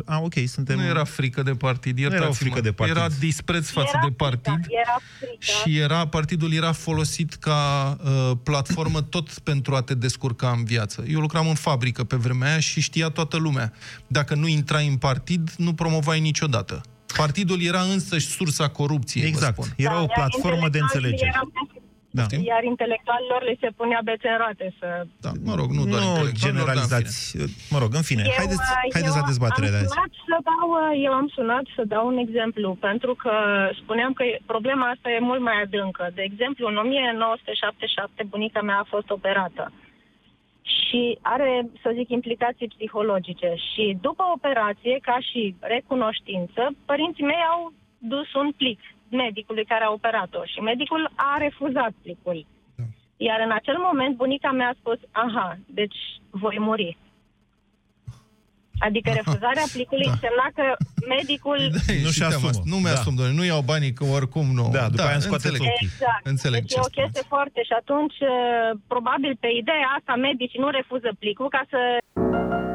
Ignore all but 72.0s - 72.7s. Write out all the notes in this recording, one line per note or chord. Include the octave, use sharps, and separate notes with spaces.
B1 B2 A3
F5 F6
F5 F6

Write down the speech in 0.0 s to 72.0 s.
A, ok, suntem... Nu era frică de partid, Nu era o iertați-mă. frică de partid. Era dispreț față era de partid. frică, era frică. Și era, partidul era folosit ca uh, platformă tot pentru a te descurca în viață. Eu lucram în fabrică pe vremea aia și știa toată lumea. Dacă nu intrai în partid, nu promovai niciodată. Partidul era însăși sursa corupției, Exact. vă spun. Era o iar platformă de intelectualii înțelegere. erau- Da. Iar intelectualilor le se punea bețe în roate să... Da, mă rog, nu doar Nu intelectualilor, generalizați. Mă rog, în fine, Eu, haideți, uh, haideți eu la dezbaterea de am azi. sunat să dau, uh, eu am sunat să dau un exemplu, pentru că spuneam că problema asta e mult mai adâncă. De exemplu, în 1977 bunica mea a fost operată și are, să zic, implicații psihologice. Și după operație, ca și recunoștință, părinții mei au dus un plic medicului care a operat-o și medicul a refuzat plicul. Iar în acel moment bunica mea a spus, aha, deci voi muri. Adică refuzarea plicului Da. însemna că medicul... Nu și asumă. asumă. Nu mi-asum, da. nu iau banii, că oricum nu. Da, după aia îmi scoateți înțeleg. ochii. Exact. Înțeleg deci ce e o spuneți. chestie foarte și atunci, uh, probabil pe ideea asta, medicii nu refuză plicul ca să